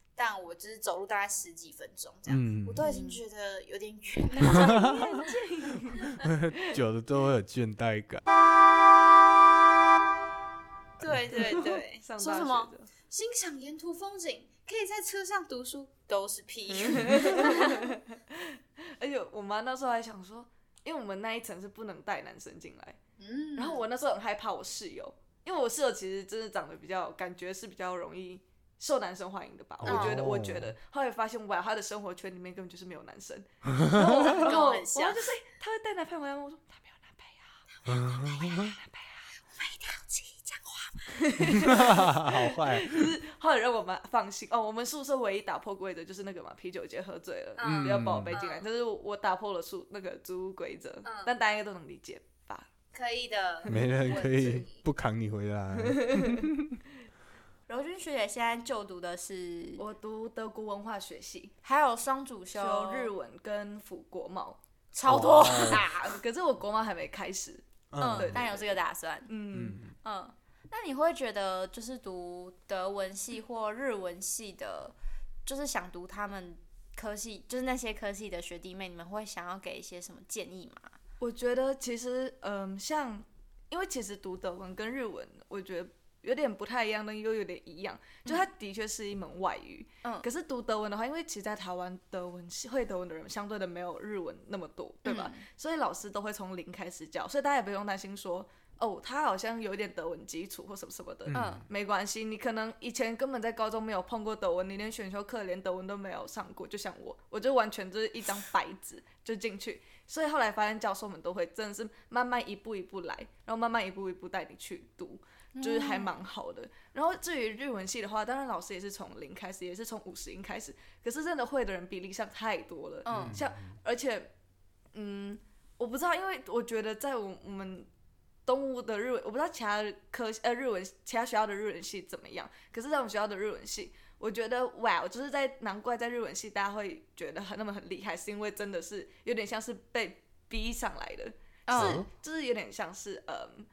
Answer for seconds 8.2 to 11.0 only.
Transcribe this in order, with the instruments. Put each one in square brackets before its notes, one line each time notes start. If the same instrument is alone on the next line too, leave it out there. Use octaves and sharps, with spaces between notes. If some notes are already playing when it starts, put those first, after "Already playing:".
[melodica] E4 G4 G5 D6